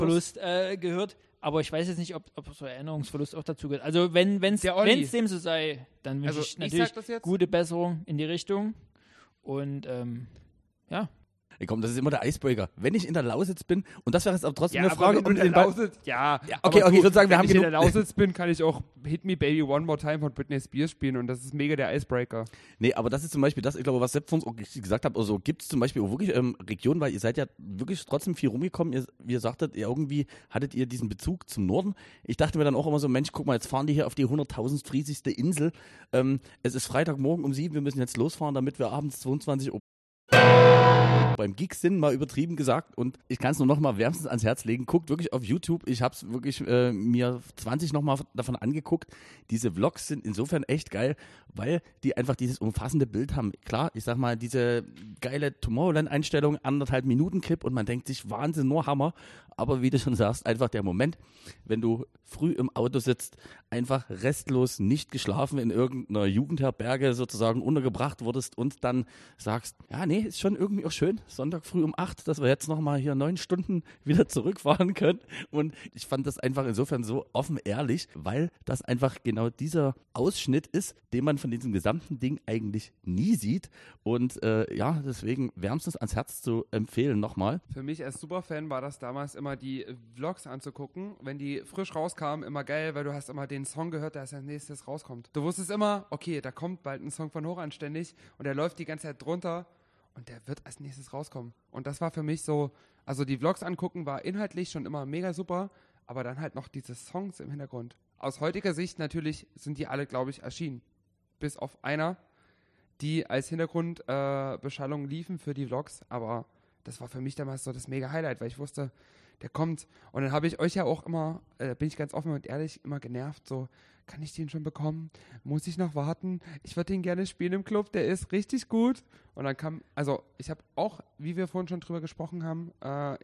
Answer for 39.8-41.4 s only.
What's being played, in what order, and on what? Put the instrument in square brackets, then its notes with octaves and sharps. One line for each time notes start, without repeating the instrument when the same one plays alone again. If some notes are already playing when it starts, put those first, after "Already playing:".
[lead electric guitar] B1 [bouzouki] A#2 D3 E3 [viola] B4 [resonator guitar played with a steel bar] C5 D#5 F#5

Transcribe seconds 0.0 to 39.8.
Verlust äh, gehört. Aber ich weiß jetzt nicht, ob, ob so Erinnerungsverlust auch dazu gehört. Also wenn es dem so sei, dann wünsche Also, ich ich natürlich jetzt. gute Besserung in die Richtung. Und ähm, ja. Ey, komm, das ist immer der Icebreaker. Wenn ich in der Lausitz bin, und das wäre jetzt aber trotzdem Ja, eine Frage, wenn den in der Lausitz, ja, Ja, okay, okay, du, ich würde sagen, wir wenn haben ich in der Lausitz bin, kann ich auch Hit Me Baby One More Time von Britney Spears spielen und das ist mega der Icebreaker. Nee, aber das ist zum Beispiel das, ich glaube, was Sepp von uns auch richtig gesagt hat, also gibt es zum Beispiel auch wirklich ähm, Regionen, weil ihr seid ja wirklich trotzdem viel rumgekommen, ihr, wie ihr sagtet, ihr irgendwie hattet ihr diesen Bezug zum Norden. Ich dachte mir dann auch immer so, Mensch, guck mal, jetzt fahren die hier auf die 100.000 friesigste Insel. Ähm, es ist Freitagmorgen um sieben, wir müssen jetzt losfahren, damit wir abends 22 Uhr